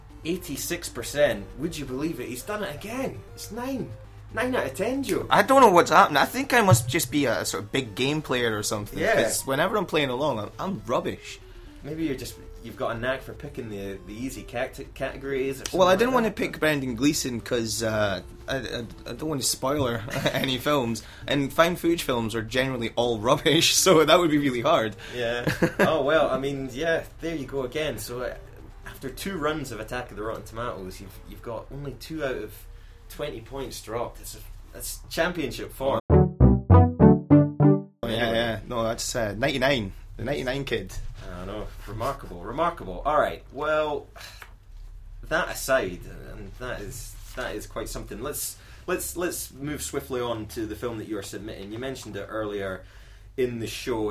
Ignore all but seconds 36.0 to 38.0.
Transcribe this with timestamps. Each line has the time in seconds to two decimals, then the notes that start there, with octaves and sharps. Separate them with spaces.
36.10 E2 D3 F#3
36.40 C2 B2 G3
36.70 F#2 E3 B3
36.99 E2 D3 F#3 A3
37.30 G2 D3 A3 D4
37.60 D3 G3 D4